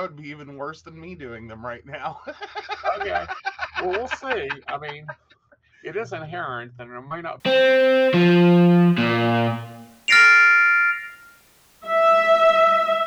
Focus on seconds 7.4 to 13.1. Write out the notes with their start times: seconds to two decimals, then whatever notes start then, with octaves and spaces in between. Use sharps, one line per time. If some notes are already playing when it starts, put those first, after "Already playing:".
7.46 C4
8.14 F3
8.98 A#2
10.08 F6 A6 A#6 C7 D7 F7
11.86 E5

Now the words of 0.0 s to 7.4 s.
would be even worse than me doing them right now. Okay, well, we'll see. I mean, it is inherent, and there may not